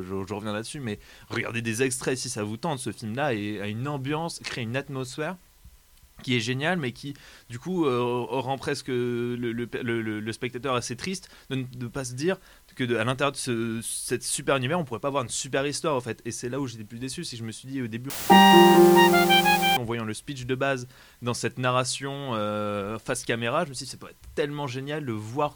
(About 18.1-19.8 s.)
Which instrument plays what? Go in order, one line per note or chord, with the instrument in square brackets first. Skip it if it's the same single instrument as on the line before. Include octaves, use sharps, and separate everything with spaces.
[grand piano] G3 G4 [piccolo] A#5
[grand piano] F3 F4
F3 F4
[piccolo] A#5
F5
G5
G#5
G5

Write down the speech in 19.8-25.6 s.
en voyant le speech de base dans cette narration euh, face caméra je me suis dit c'est tellement génial de voir